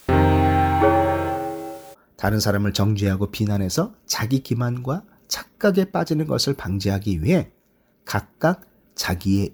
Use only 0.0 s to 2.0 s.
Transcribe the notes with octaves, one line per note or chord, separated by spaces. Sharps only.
F2 C3 D#3 G5
E4 G#4 C#5